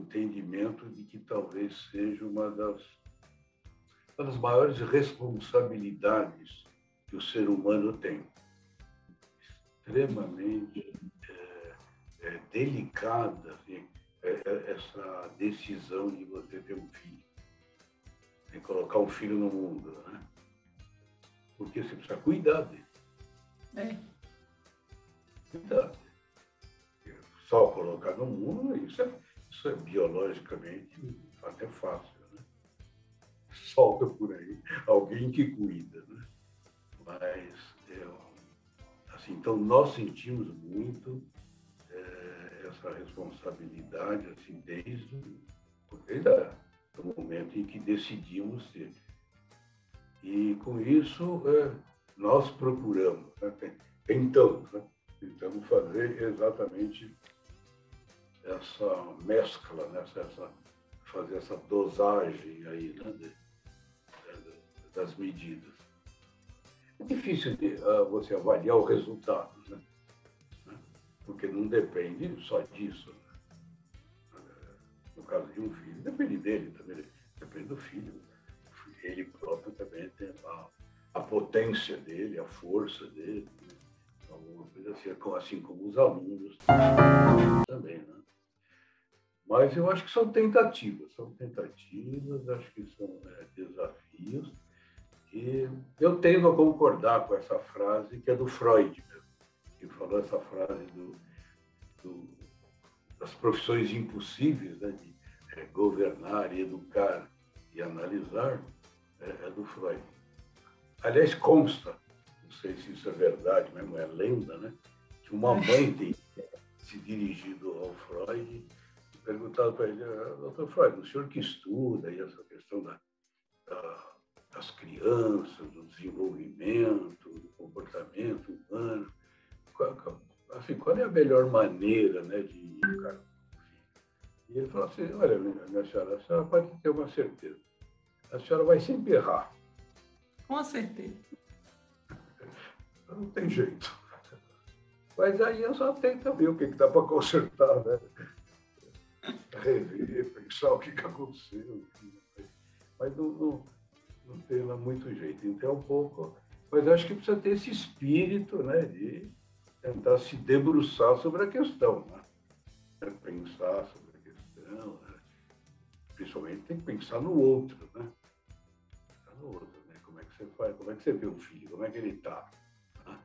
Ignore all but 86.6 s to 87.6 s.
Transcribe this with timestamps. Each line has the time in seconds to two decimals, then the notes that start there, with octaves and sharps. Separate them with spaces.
86.68 E1 E2 C#3 F5
86.78 E5
86.97 E1 E2 C#3 D5
87.26 C2 A#2 F3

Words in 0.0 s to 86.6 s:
entendimento de que talvez seja uma das, uma das maiores responsabilidades que o ser humano tem. Extremamente é, é, delicada assim, é, essa decisão de você ter um filho, de colocar um filho no mundo, né? Porque você precisa cuidar dele. É. Cuidar. Só colocar no mundo, isso é, isso é biologicamente até fácil, né? Solta por aí alguém que cuida, né? Mas, é, assim, então nós sentimos muito é, essa responsabilidade, assim, desde, desde o momento em que decidimos ter. E com isso, é, nós procuramos, né? tentamos, né? tentamos fazer exatamente essa mescla, né? essa, fazer essa dosagem aí né? de, de, das medidas. É difícil de, uh, você avaliar o resultado, né? porque não depende só disso. Né? No caso de um filho, depende dele também, depende do filho. Ele próprio também tem a, a potência dele, a força dele, né? alguma coisa assim, assim como os alunos